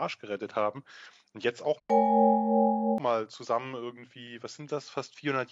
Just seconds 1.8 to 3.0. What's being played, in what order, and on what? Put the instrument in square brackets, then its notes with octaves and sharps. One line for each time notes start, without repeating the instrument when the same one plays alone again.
[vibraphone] A3 A#4 C#5 G5 G#5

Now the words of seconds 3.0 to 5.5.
mal zusammen irgendwie, was sind das, fast 400